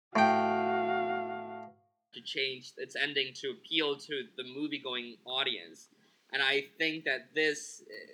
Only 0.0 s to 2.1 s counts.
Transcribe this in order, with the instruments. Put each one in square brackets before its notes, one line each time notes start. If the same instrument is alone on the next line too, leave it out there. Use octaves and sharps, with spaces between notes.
[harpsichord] A2 G5 [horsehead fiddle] F#4 F5